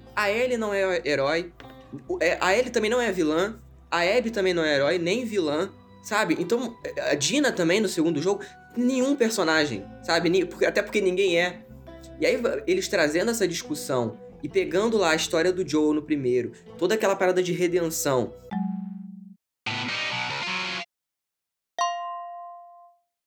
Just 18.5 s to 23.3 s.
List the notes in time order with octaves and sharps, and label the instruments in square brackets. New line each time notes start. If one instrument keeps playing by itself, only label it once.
[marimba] F#3 G#3
[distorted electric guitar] A2 B3
G3 D#4
B2 F#3
C#2
F#3 F4
[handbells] F5 C6